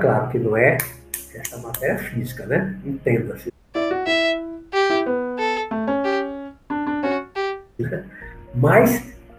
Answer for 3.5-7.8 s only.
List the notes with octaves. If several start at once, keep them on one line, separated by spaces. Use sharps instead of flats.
E4 D5
F#4
E4 E5
G4
E4
B3
A4
A3
C#4
G4
D4
D4
C#4 F#4
G4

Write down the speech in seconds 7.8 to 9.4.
né? Mas